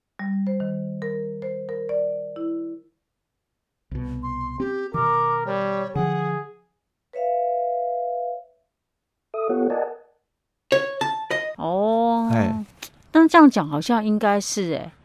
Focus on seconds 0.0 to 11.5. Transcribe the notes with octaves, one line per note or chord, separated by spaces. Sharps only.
G3
C5
D#3
A#4
C5
A#4
D5
E4
C2 B2
C6
C4 G4
B2 D#3 A#4 D6
G3 C#5
D3 F3 G#4 F#5
B4 C#5 E5 F5
A4 E5 D#6
B3 F4 G4 A4 C#5 F#5
A#4 D5 D#5 F#5 G#5 A5
C#5
A5
D#5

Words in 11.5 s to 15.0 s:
哦，哎，但这样讲好像应该是哎。